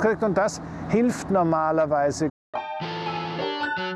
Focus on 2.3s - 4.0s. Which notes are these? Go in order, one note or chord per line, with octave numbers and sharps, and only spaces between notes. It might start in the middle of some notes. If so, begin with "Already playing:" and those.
D#5 G5 A5
E3 F4 A4
G#5 E6
D4 G4 A#4 C#5
A5 F#6 A6
F#3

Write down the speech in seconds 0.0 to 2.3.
kriegt und das hilft normalerweise